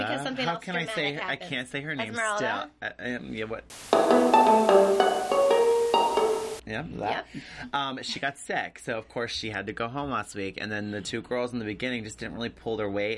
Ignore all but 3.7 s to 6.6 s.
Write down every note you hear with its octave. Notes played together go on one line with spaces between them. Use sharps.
E3
B3
A5
A3
G3
F#5
C#5
A#4
A#5
A4